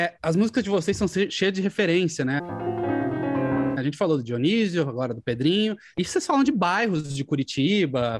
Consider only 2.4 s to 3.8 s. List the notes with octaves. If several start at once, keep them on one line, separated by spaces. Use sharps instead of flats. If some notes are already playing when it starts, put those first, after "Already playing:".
Already playing: F3
A1
F4
A1 F#4
F4
A1 C#4
D#4
C3 F4
D#4
F3
C#4
C3 C4
C#4
C#2
C4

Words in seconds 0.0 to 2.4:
é as músicas de vocês são che- cheias de referência, né?